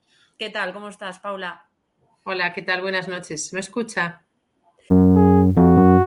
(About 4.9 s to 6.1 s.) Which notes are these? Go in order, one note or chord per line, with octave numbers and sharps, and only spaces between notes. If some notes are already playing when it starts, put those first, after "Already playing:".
Already playing: F#2
G#4
F2 F#4
F#2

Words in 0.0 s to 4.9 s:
¿Qué tal? ¿Cómo estás, Paula? Hola, ¿qué tal? Buenas noches. ¿Me escucha?